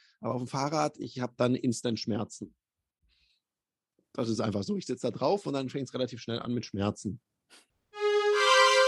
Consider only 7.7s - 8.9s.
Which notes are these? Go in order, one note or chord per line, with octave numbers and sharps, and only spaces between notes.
G#4
C5 B5 C6 D6 F6 G6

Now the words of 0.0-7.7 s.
Aber auf dem Fahrrad, ich habe dann Instant Schmerzen. Das ist einfach so. Ich sitze da drauf und dann fängt es relativ schnell an mit Schmerzen.